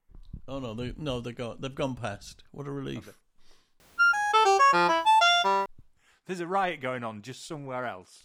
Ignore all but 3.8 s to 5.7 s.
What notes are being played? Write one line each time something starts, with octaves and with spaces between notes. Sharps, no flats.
F6
G#5
A4
G4
C#5
F3
E4
A5
F5
G3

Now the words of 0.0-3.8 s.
oh no, they no, they got they've gone past. What a relief.